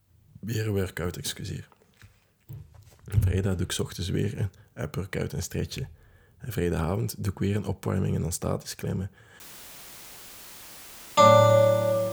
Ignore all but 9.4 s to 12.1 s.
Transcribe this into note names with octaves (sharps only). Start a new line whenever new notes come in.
A2 F#3 D4 C#5